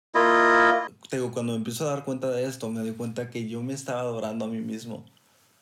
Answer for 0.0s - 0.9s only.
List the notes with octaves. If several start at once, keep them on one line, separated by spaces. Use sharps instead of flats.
A#3 E4 F4 D#5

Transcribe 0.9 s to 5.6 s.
digo, cuando me empiezo a dar cuenta de esto, me doy cuenta que yo me estaba adorando a mí mismo.